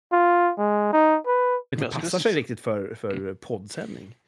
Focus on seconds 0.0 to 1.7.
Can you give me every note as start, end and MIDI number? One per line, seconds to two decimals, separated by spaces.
0.12 0.52 65
0.58 0.91 56
0.93 1.18 63
1.26 1.57 71